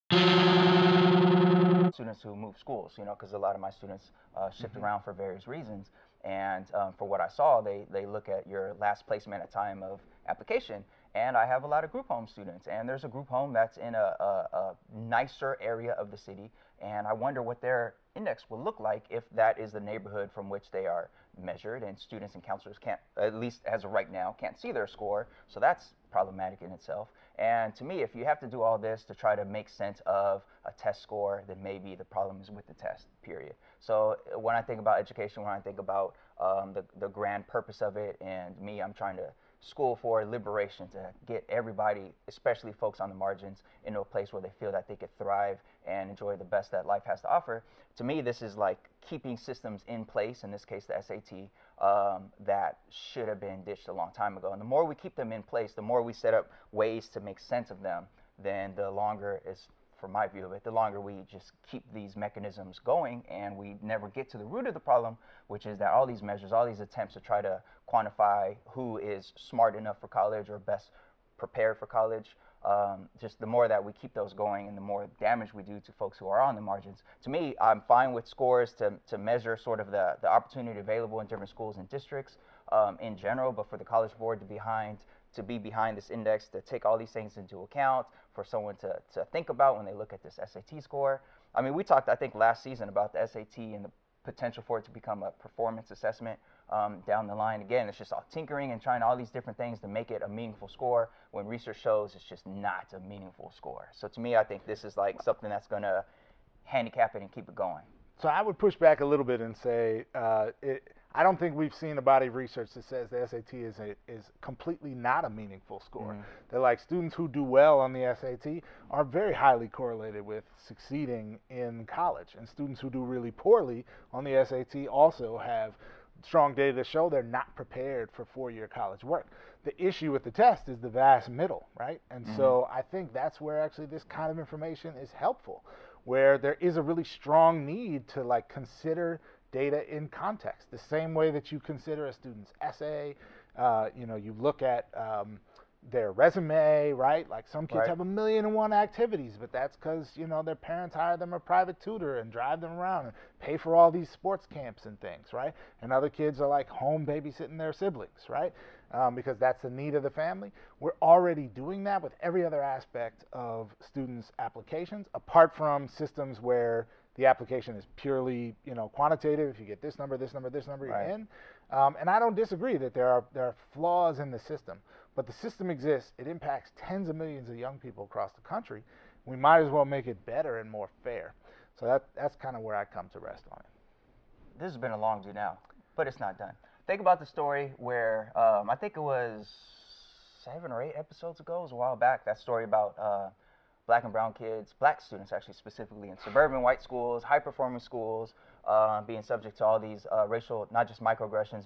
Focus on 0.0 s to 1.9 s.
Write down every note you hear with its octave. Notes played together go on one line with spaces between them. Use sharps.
F3 F#3